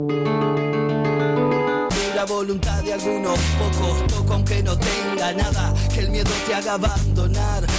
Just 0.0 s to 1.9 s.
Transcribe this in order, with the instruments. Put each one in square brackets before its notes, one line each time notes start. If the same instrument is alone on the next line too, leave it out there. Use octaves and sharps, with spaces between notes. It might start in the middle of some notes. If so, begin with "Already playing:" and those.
Already playing: [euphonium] D3
[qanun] G#4
A3
G#4
G#4
A3
A3
G#4
D4
B3
G#4
D4